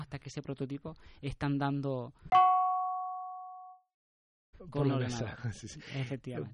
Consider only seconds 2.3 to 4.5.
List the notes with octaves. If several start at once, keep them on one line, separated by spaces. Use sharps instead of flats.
F#5 C#6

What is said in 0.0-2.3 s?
hasta que ese prototipo están dando